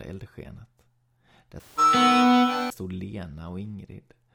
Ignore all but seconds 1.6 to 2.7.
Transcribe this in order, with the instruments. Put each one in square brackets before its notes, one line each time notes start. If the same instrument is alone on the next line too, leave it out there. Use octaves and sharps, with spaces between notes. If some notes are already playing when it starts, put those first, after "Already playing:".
[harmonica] D#3 A#4 E6
[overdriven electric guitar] B3
[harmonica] D4 G5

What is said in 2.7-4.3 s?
stod Lena och Ingrid,